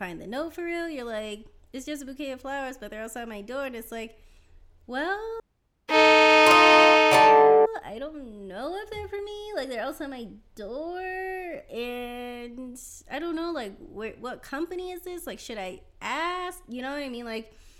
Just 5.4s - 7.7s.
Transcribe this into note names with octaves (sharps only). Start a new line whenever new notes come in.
D#4 A4
F4 D#5
D3 G3 A5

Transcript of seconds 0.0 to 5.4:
find the note for real. You're like, "It's just a bouquet of flowers, but they're outside my door." And it's like, "Well,